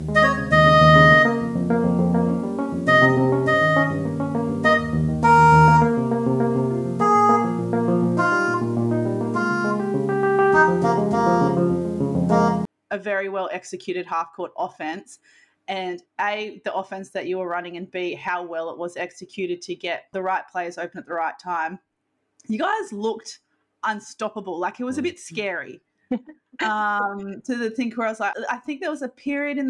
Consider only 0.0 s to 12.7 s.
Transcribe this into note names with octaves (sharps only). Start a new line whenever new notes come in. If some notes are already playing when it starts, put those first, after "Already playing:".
Already playing: D#2
G#3
D#5
C4 C#5
C#3
D#2 D#5
C#3
D#2
C#3
A#3
A#3
F2
F2
A#3
F2
F2
A#3
C#4
G3
C#4
F2
C3 D#5
C3
C3
C#4
G2 D#5
D#3
C#4
G2
A#3
C#4
A#3
G2
A#3 D#5
D#2
D#2
D#3
A#3 A#4
D#2
D#2
A#3
A#3
C3
A#3
C3
A#3
C3
F4
F3
A#3 G#4
A#2
A#3
F3
A#2
A#3
F3
A#2
D#4 F4
G3
A#2
A#2
A#2
D#4
G3
A#3
G#3 F4
C#3
G#3
G4
C#3
G4
G4
G4
F2 D#4
F3
C#3 A#3
G#3
F2 A#3
F3
C#3
F3
F2
G#3
C#3
F2
G#3 A#3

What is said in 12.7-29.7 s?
a very well executed half court offense. And A, the offense that you were running, and B, how well it was executed to get the right players open at the right time. You guys looked unstoppable. Like it was a bit scary um, to the thing where I was like, I think there was a period in